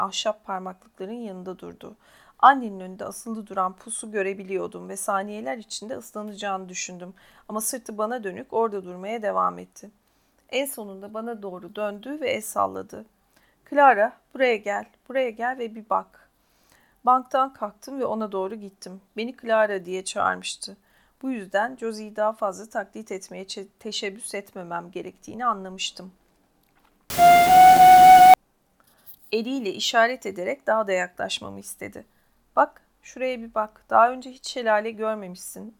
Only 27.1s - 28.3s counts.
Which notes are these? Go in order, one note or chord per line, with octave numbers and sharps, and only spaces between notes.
F5
F#5
F#5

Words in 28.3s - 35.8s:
Eliyle işaret ederek daha da yaklaşmamı istedi. Bak, şuraya bir bak. Daha önce hiç şelale görmemişsin.